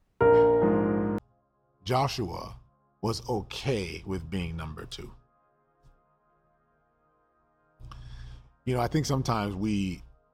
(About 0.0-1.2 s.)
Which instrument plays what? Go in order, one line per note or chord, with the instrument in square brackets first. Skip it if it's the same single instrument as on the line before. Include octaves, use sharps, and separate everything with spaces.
[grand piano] A#1 [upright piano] A#4
[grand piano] G#2 F3 G#3